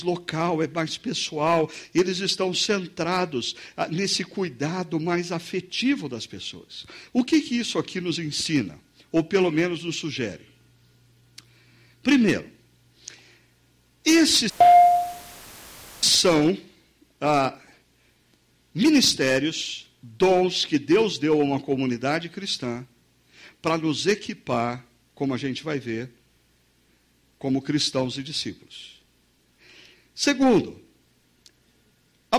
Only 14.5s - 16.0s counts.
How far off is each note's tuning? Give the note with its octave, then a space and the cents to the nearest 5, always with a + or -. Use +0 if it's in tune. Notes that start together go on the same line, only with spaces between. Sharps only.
F5 +20